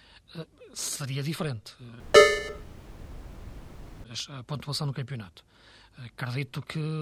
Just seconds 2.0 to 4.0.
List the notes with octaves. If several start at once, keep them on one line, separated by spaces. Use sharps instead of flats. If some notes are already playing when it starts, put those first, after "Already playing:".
G#4 A4 D5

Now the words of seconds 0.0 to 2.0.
eh, seria diferente